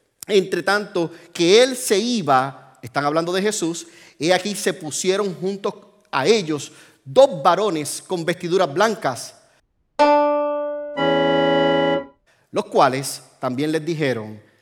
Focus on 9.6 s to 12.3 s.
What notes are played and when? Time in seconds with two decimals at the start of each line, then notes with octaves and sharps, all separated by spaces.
9.99 D4
10.97 E2 C#4 B5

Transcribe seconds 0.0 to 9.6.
Entre tanto que Él se iba, están hablando de Jesús, y aquí se pusieron juntos a ellos dos varones con vestiduras blancas,